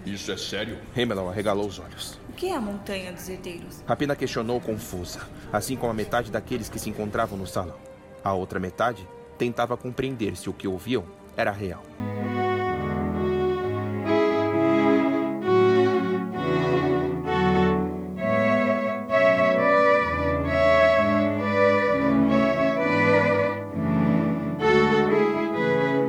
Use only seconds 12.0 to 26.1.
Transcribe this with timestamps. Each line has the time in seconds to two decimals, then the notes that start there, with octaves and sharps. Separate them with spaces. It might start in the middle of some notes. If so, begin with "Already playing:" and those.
Already playing: G#2 G#3 B3
12.21 F#4
12.67 E2 D3 G#3
13.13 F#4
13.59 G#2 G#3 C#4
14.05 E4 G#4
14.50 C#3 G#3 C#4 E4 G#4
15.43 A2 F#3 C#4 F#4
16.34 E2 C#3 E3 B3 D4 F#4
17.27 E2 D3 F#3 F#4 A4
18.18 A2 G#3 B3 C#5 E5
19.10 B2 F#3 A3 C#4 C#5 E5
19.56 B4 D5
20.02 E2 C#3 G#3 D4
20.48 C#5 E5
20.94 G#2 G#3 D4
21.40 B4 D5
21.86 D2 C#3 E3 A3 C#4
22.32 C#5 E5
22.77 G#2 E3 B3 D4 B4 D5
23.69 F#2 C#3 E3 A3 D4
24.62 D2 D3 G#3 F#4 A4
25.07 E4 G#4
25.53 C#3 E3 A3 C#4 G#4 B4